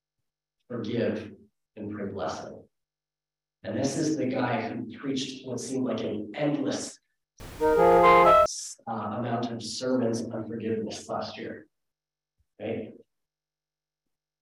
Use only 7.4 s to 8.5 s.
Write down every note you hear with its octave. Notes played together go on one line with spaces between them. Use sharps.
D#4 A#4
F3 G#4
A#4 C6
D#5 E5